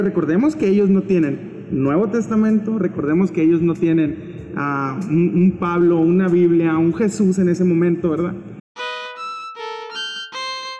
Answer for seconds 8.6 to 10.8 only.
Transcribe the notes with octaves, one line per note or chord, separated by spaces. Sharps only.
B4 D#5
E6
A4 A#4
F6 G6
C5 C7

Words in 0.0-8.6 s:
Recordemos que ellos no tienen Nuevo Testamento, recordemos que ellos no tienen uh, un, Pablo, una Biblia, un Jesús en ese momento, ¿verdad?